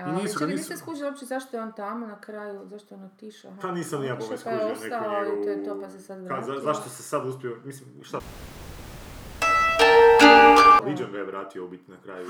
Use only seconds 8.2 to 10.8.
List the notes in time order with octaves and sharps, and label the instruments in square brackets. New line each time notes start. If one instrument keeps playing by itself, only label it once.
[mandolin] E5
A#4 G5 A5
A#3 D4 G4 G#4
D6 F6 G6